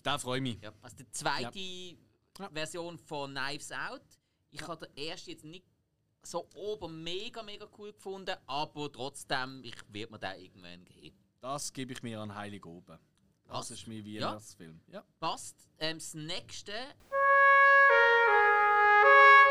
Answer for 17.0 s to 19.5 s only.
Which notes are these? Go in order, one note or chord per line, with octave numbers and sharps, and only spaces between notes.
C#5
A#4
G#4
C#5